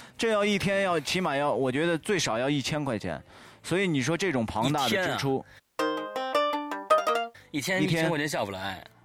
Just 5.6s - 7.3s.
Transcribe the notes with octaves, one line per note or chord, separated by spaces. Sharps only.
D#3 C5
G#3
C4
D4 D5
D4
G3
G3 D#5
F5
A#3 D#5
F5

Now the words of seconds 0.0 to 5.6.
这要一天要起码要，我觉得最少要一千块钱，所以你说这种庞大的支出，